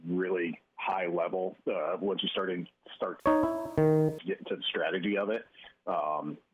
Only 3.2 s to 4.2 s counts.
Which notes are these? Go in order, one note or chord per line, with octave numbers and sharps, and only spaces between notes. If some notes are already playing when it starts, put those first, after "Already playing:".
D#4 C#5
E4
D#3